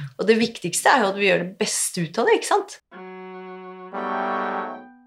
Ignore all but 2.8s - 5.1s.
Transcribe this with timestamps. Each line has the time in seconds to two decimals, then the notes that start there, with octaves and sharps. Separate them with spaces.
2.92 F#3
3.94 G#2 F#3 G3 A3 B3 G5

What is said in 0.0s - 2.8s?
Og det viktigste er jo at vi gjør det beste ut av det. ikke sant?